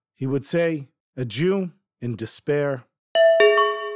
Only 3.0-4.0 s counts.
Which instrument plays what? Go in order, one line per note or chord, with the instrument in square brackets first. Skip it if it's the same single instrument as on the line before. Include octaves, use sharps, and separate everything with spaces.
[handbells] E5
G#4
C#6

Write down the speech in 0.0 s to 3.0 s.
He would say, A Jew in despair,